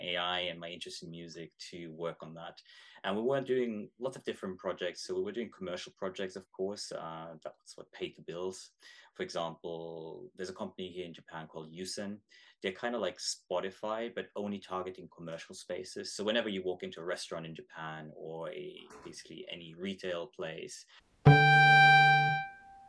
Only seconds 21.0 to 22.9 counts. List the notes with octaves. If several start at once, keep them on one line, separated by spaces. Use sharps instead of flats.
D3 G5